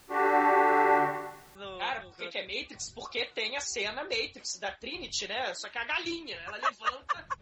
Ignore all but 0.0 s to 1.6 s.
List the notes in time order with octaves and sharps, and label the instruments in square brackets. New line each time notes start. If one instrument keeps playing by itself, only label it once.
[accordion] D3 D4 F#4 G4